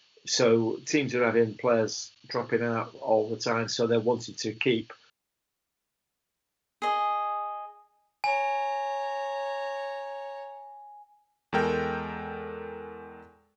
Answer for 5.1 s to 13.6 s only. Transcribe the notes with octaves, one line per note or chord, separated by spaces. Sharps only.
G#4 D#5
C#5 G#5 A#5
E2 G#3 A4 A#4 G5